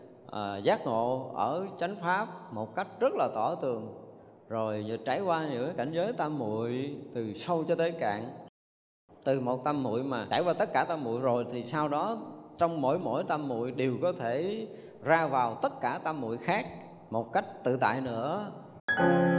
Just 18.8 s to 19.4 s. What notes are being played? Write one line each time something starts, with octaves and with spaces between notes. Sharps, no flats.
G#6
F2 C#3 F3 F#6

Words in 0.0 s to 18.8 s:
à, giác ngộ ở chánh pháp một cách rất là tỏ tường. Rồi giờ trải qua những cảnh giới tam muội từ sâu cho tới cạn. Từ một tâm muội mà trải qua tất cả tam muội rồi thì sau đó trong mỗi mỗi tâm muội đều có thể ra vào tất cả tâm muội khác một cách tự tại nữa.